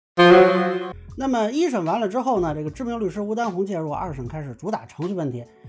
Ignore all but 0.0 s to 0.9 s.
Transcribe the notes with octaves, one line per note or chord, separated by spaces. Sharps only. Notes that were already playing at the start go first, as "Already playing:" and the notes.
F3
F#3